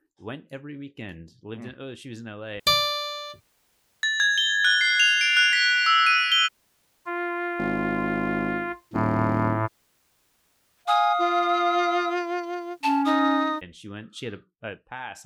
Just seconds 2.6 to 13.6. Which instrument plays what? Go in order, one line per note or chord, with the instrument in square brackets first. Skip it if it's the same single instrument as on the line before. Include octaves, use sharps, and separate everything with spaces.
[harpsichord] D5
[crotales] A6
G#6
G7
F#6
C7
F7
D7
F#6
B6
E6
D#7
G7
[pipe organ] F4
[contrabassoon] G#1
[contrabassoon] D#1 [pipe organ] A2
[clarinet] F5 [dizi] G#5 [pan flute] D#6
[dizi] F4
[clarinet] C#4 [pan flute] A5
[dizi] D#4 [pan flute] D#6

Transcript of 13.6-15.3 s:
and she went. She had a, a pass.